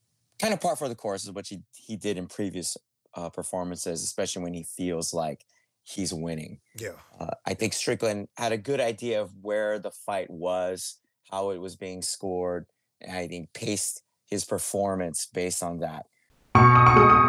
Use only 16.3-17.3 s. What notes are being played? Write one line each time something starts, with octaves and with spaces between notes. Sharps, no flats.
B2 C#6
D#6
C#6
G#3 D#6
D#6